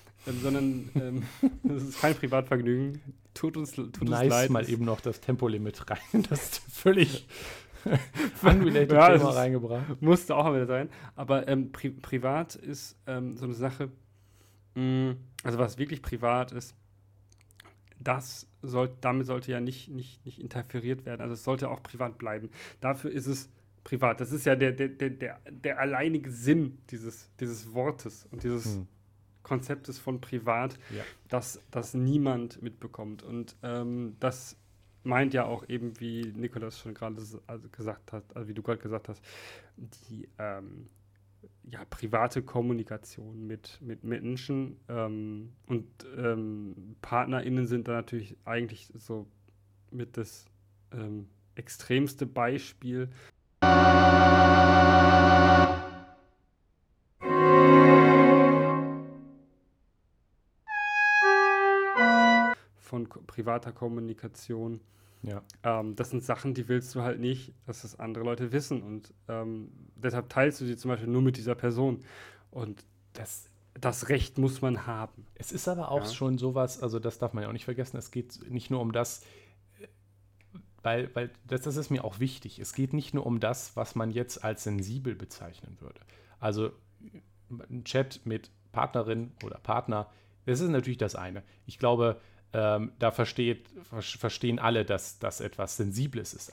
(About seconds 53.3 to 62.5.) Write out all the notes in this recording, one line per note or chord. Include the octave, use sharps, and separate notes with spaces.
F2 C#4 D4 F#4 F#5
D#3 B3 C#4 F#4 C5
G#5
G4
F#2 A#3 B4 B5